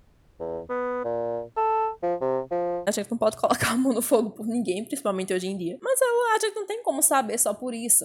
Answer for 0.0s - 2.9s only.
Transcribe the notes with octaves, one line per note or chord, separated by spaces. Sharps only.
E2
B3
A#2
A4
F3
C3
F3